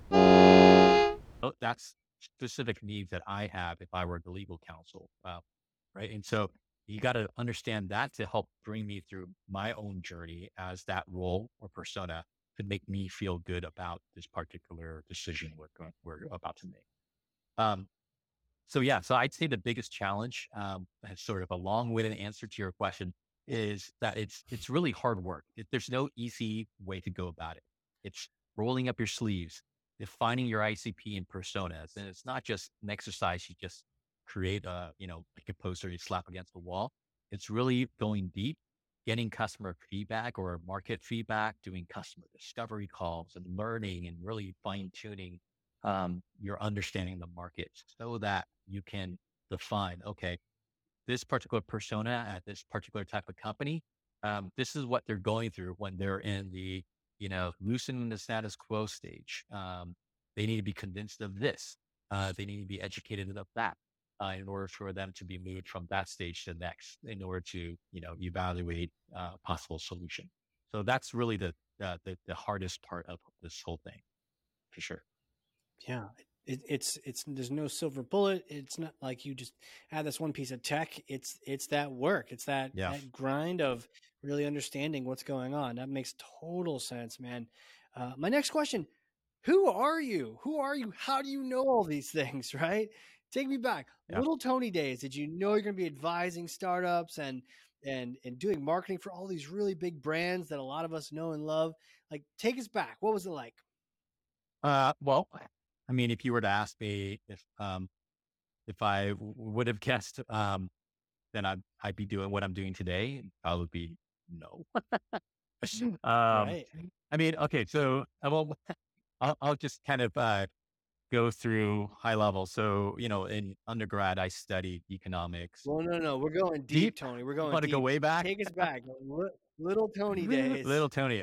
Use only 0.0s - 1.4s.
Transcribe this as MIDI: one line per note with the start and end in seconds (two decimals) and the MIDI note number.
0.14 0.97 42
0.14 1.11 65
0.14 1.11 68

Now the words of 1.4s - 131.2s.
that's specific needs that I have if I were the legal counsel. Uh, right. And so you got to understand that to help bring me through my own journey as that role or persona to make me feel good about this particular decision we're going, we're about to make. Um, so yeah, so I'd say the biggest challenge, um, sort of a long-winded answer to your question, is that it's it's really hard work. It, there's no easy way to go about it. It's rolling up your sleeves, defining your ICP and personas, and it's not just an exercise you just create a you know like a poster you slap against the wall. It's really going deep getting customer feedback or market feedback, doing customer discovery calls and learning and really fine tuning um, your understanding of the market so that you can define, okay, this particular persona at this particular type of company, um, this is what they're going through when they're in the, you know, loosening the status quo stage. Um, they need to be convinced of this. Uh, they need to be educated of that uh, in order for them to be moved from that stage to the next in order to, you know, evaluate uh, possible solution. So that's really the, uh, the, the hardest part of this whole thing for sure. Yeah. It, it's, it's, there's no silver bullet. It's not like you just add this one piece of tech. It's, it's that work. It's that, yeah. that grind of really understanding what's going on. That makes total sense, man. Uh, my next question, who are you? Who are you? How do you know all these things? Right? Take me back. Yeah. Little Tony days. Did you know you're going to be advising startups and and and doing marketing for all these really big brands that a lot of us know and love? Like, take us back. What was it like? Uh, well, I mean, if you were to ask me if um if I w- would have guessed, um, then I'd I'd be doing what I'm doing today. I would be no. um, right. I mean, okay, so uh, well, I'll, I'll just kind of uh, go through high level. So, you know, in undergrad, I studied economics. Well, no, no, we're going deep, deep? Tony. We're going. Want to go way back? Take us back, little Tony days. little Tony.